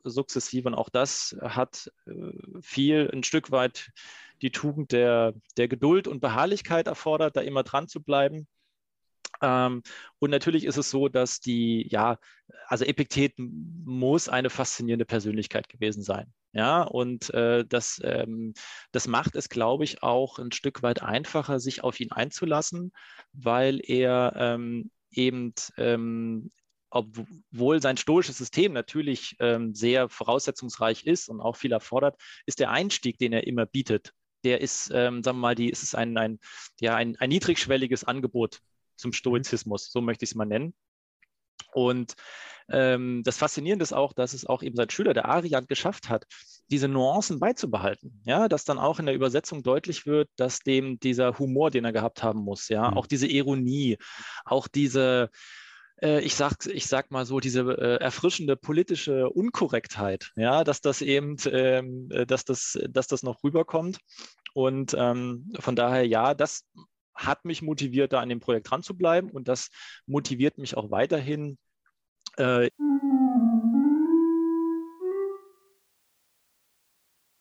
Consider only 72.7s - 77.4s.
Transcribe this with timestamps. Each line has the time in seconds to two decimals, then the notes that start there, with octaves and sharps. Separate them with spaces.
72.79 D4
72.89 C#4
73.00 C#4
73.10 C4
73.26 B3
73.36 A3
73.42 A#3
73.53 A3
73.63 A#3
73.74 C#4
73.84 D4
73.95 D#4
74.05 E4
75.00 F#4
75.11 G4